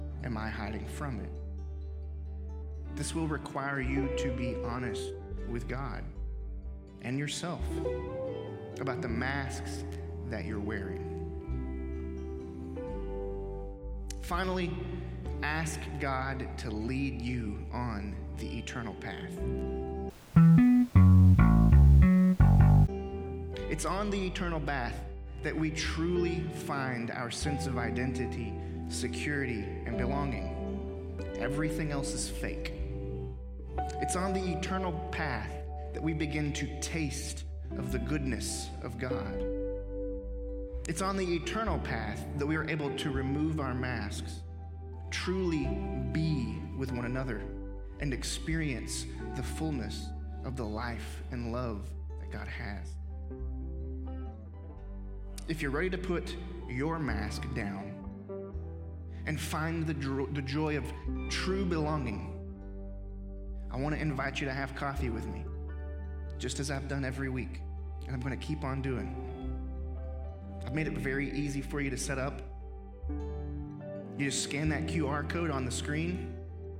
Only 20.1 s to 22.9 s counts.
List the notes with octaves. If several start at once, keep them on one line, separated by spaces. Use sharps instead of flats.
E3
B3
F#2
A1
C#2
F#3
F#1
G1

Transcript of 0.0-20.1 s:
am I hiding from it? This will require you to be honest with God and yourself about the masks that you're wearing. Finally, ask God to lead you on the eternal path.